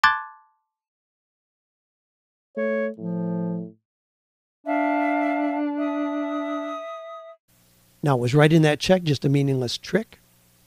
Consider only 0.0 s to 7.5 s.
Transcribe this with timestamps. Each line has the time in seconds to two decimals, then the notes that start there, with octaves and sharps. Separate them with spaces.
0.03 A5 C6 D6 F#6 G#6 A6
2.57 A3 C#5
2.98 A2 F3
4.67 D4 E5 F5 A5
5.78 E5 D#6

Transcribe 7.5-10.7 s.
Now, was writing that check just a meaningless trick?